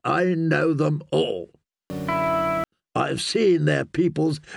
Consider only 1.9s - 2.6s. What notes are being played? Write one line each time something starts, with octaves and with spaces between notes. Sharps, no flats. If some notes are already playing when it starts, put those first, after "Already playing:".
Already playing: F#2 D3 F#3
E4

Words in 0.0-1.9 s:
I know them all.